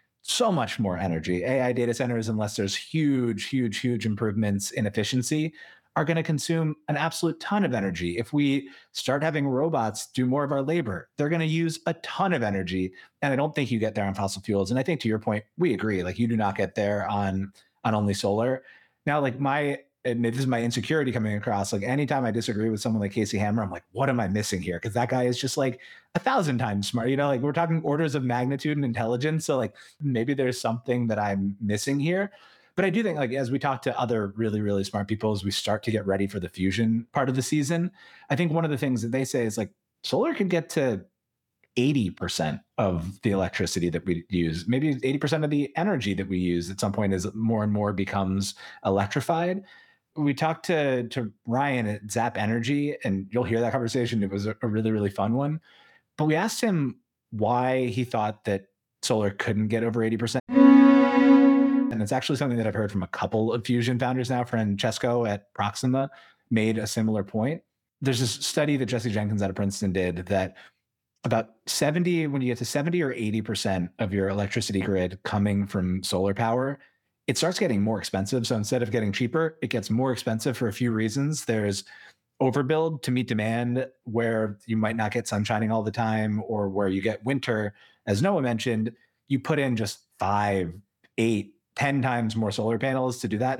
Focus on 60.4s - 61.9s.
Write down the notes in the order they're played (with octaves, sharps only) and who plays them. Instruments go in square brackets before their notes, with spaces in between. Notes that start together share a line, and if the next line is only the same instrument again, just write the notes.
[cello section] B3 C#4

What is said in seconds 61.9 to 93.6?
And it's actually something that I've heard from a couple of fusion founders now. Francesco at Proxima made a similar point. There's this study that Jesse Jenkins out of Princeton did that about 70, when you get to 70 or 80% of your electricity grid coming from solar power, it starts getting more expensive. So instead of getting cheaper, it gets more expensive for a few reasons. There's overbuild to meet demand where you might not get sun shining all the time or where you get winter. As Noah mentioned, you put in just five, eight, ten times more solar panels to do that.